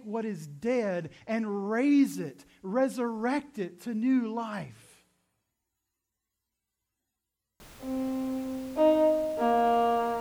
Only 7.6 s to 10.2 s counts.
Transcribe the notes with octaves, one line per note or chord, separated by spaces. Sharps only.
C4
D#4
A#3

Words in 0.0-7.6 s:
what is dead and raise it, resurrect it to new life.